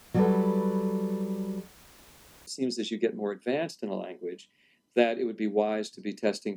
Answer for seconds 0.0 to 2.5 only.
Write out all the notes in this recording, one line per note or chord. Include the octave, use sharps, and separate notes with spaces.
F#3 G3 F#4 G4 A4 B4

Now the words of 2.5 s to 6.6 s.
seems as you get more advanced in a language, that it would be wise to be testing